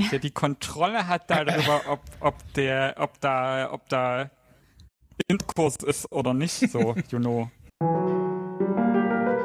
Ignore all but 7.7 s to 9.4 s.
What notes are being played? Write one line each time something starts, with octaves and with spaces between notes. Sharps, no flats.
E3
F#3
G3
A#3
G4
A#4
B4